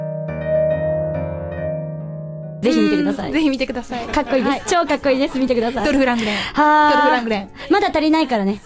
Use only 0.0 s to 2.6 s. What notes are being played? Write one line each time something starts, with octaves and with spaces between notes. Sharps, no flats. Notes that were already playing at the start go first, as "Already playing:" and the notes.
Already playing: D#3 F#3 D5
D#2 D5
D#5
D5
F2 D#5
F2 D5
D#5
D#3 D5
G#3
F#3